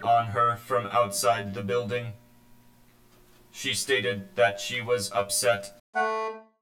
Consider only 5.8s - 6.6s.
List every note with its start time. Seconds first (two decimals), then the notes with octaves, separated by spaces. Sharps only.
5.95 A3 F#5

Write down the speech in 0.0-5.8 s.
on her from outside the building. She stated that she was upset